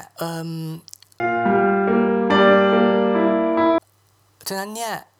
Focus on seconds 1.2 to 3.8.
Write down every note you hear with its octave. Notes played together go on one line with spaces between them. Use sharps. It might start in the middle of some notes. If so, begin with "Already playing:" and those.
Already playing: A#2 F4 F5
G3
A#3
G3 D4 D5
A#3
E4
E4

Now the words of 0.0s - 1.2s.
เออ